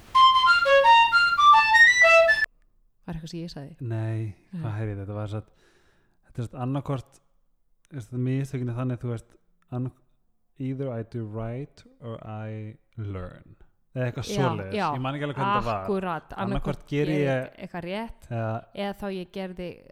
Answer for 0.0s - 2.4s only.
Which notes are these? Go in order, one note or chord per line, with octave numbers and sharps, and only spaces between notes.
C6
C6
F6
C#5
A#5
F6
D6
A5
A#6
B6
E5
A6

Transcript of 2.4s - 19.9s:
var eitthvað sem ég sagði? Nei hvað Nei. heyrði þetta var satt þetta er satt annarkort þetta mistökinni þannig þú veist either I do right or I learn. Eða eitthvað svoleiðis, ég man ekki alveg hvernig það var. Akkurat, Annaðhvort geri ég- eitthvað rétt eða eða þá ég gerði